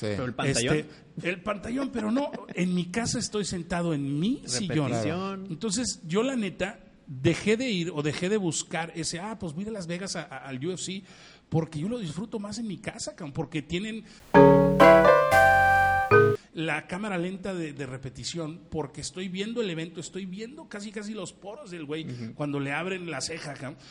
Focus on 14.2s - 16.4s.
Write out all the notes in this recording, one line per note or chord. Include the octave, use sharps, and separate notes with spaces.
B1 D3 F#3 C#4 G#4 C#5
E4 B4 C#5 E5 G5 C6
C5 D5
F#1 E5 G5
A2 C#3 G#4 A#4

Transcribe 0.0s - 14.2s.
Pero el pantallón. Este, el pantallón, pero no, en mi casa estoy sentado en mi sillón. Repetición. Entonces, yo la neta dejé de ir o dejé de buscar ese, ah, pues mira Las Vegas a- a- al UFC, porque yo lo disfruto más en mi casa, porque tienen